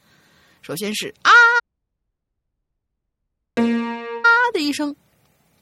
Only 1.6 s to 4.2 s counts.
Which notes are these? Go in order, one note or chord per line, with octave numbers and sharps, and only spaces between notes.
A#3